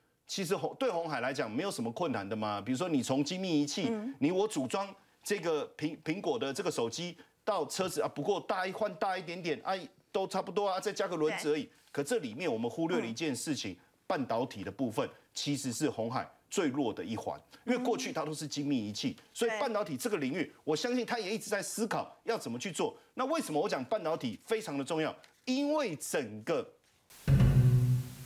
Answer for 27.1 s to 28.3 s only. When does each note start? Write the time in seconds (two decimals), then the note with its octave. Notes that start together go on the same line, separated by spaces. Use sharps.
27.28 C#3
27.34 F#3
27.40 B2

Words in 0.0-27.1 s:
其实红对红海来讲没有什么困难的嘛。比如说，你从精密仪器，你我组装这个苹苹果的这个手机。到车子啊，不过大一换大一点点，啊，都差不多啊，再加个轮子而已。可这里面我们忽略了一件事情，半导体的部分其实是红海最弱的一环，因为过去它都是精密仪器，所以半导体这个领域，我相信它也一直在思考要怎么去做。那为什么我讲半导体非常的重要？因为整个